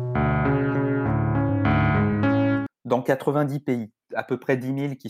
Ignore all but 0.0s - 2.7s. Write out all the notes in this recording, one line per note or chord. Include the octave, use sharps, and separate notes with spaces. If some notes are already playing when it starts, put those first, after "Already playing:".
Already playing: B2
D2
C#3
C#3
D2 A2
C#4
G#2
D2
G#2 G#3
G#2
A2 C#4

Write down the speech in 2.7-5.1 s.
dans 90 pays, à peu près 10 000 qui